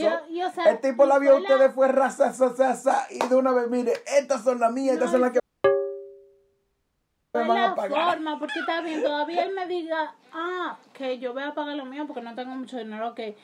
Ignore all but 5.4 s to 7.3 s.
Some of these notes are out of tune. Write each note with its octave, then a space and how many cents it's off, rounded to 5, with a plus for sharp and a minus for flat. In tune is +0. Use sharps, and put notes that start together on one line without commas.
G4 +20 C#5 +0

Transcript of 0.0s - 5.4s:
Y- y, o sea, el tipo la vio a la- ustedes, fue raza, sa, sa, sa, y de una vez, mire, estas son las mías, estas No, son las que